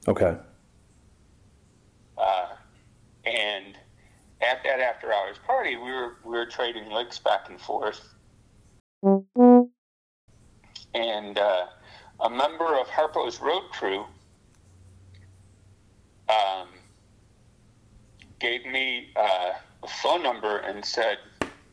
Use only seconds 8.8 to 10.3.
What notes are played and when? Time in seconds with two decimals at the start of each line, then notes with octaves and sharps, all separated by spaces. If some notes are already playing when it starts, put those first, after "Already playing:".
9.04 G3
9.38 B3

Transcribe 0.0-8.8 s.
Okay. Uh, and at that after hours party, we were we were trading licks back and forth.